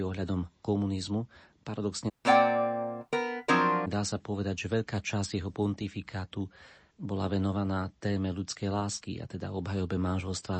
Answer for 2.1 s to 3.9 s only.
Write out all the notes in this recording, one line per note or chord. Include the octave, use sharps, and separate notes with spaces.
A#2 A#3 C4 D5 F#5 G5
B3 A#4
F3 F#3 C4 D4 F4 A#4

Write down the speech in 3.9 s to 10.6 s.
dá sa povedať, že veľká časť jeho pontifikátu bola venovaná téme ľudskej lásky, a teda obhajobe manželstva